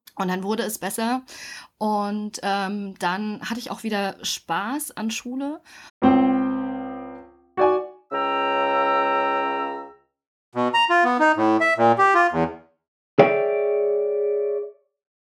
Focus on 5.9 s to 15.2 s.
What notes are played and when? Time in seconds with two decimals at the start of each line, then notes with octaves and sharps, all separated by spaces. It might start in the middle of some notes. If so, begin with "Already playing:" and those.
6.02 C#2 C4 G5
7.57 F#4 D5 G#5
8.12 C#2 C#3 G5 A#5 E6
10.55 B2
10.74 A#5
10.90 F4
11.04 B3
11.20 D#4
11.36 A2
11.61 E5
11.77 A#2
11.98 G4
12.14 F4
12.32 E2
13.19 G#4 C#5 D5 E5 G5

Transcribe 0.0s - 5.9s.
Und dann wurde es besser. Und ähm, dann hatte ich auch wieder Spaß an Schule